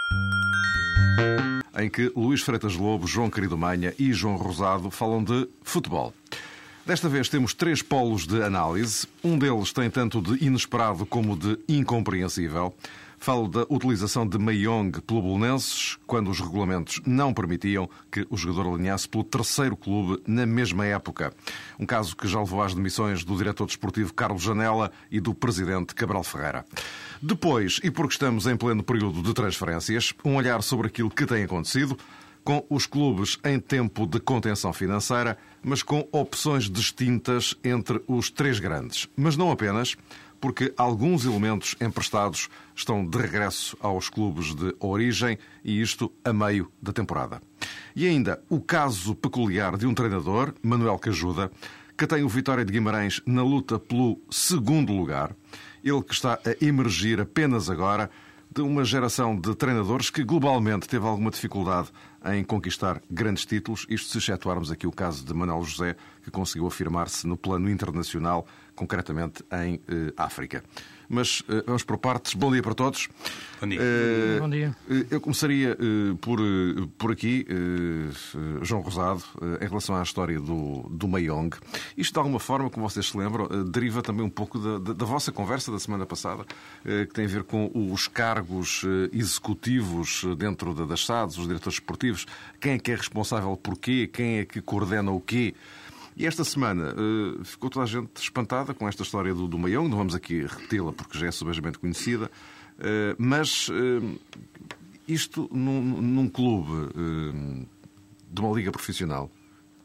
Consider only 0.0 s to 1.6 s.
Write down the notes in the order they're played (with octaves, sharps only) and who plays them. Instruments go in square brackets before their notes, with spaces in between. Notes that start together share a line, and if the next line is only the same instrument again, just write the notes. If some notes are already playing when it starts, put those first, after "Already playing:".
Already playing: [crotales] F6
[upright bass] G2
[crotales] F6
F6
G6
A#6
[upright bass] F2 [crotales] A#6
[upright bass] G2
A#2
C3